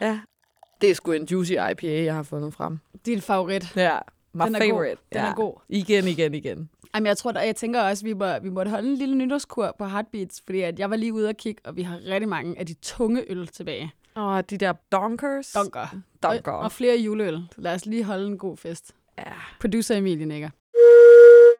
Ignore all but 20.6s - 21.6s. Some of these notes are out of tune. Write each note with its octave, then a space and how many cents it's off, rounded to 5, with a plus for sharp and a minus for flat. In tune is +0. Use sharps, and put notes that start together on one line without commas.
A#4 +30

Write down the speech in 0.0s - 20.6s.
Ja. Det er sgu en juicy IPA, jeg har fundet frem. Din favorit. Ja, my Den er favorite. god. Den ja. er god. Igen, igen, igen. Jamen, jeg tror, der, jeg tænker også, at vi, må, vi måtte holde en lille nytårskur på Heartbeats, fordi at jeg var lige ude og kigge, og vi har rigtig mange af de tunge øl tilbage. Og de der donkers. Dunker. Dunker. Og, og flere juleøl. Lad os lige holde en god fest. Ja, Producer Emilie nikker.